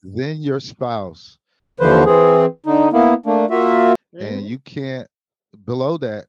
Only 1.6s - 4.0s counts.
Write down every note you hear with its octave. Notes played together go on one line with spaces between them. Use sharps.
D#2 D3 E3 F3 B4 C5
E3 C4 G#4
D3 D#4
A#3 B3 E4
A3 A#3 D4
A#3 F4 F#4 E5